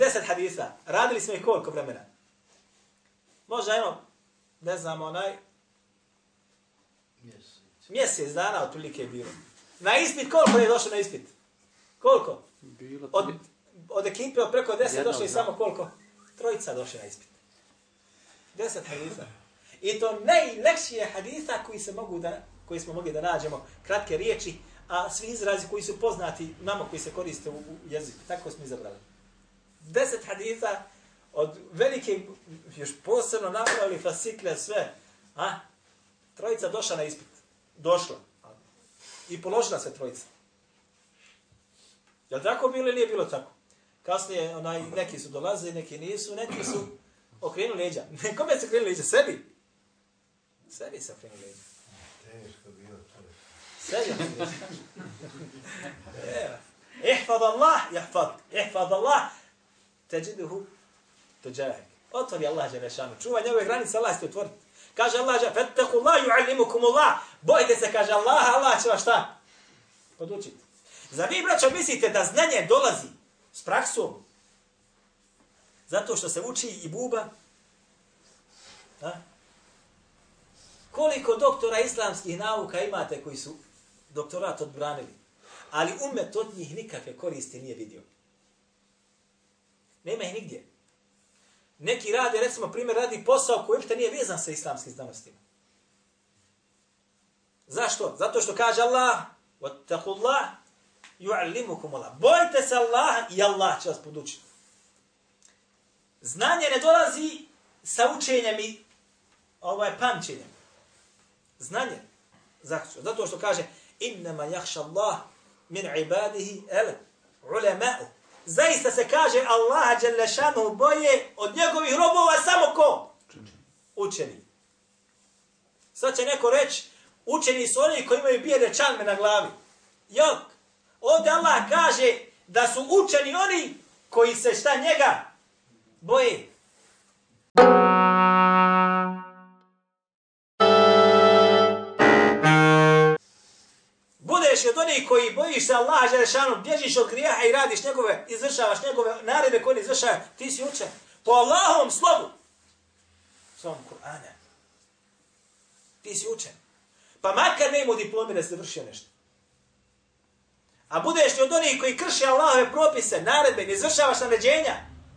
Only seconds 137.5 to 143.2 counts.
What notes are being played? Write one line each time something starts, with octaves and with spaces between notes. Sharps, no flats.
F#3 B3 C4 G#4
G#2 G3 A4 E5
D2 A#2 C#3 G#3 D#4
D#3